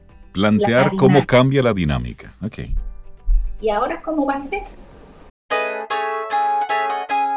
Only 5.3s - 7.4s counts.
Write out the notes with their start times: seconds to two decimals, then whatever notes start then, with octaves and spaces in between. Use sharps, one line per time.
5.50 A3 C#4 G#4 B4 D#5
5.90 A3 C#4 G#4 C#5 E5
6.30 A3 C#4 G#4
6.61 F#5
6.69 A3 C#4 G#4 C#5 E5
6.90 D#5 F#5
7.09 C#4 G#4 E5 G#5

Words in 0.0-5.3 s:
Plantear cómo cambia la dinámica. Okay. ¿y ahora cómo va a ser?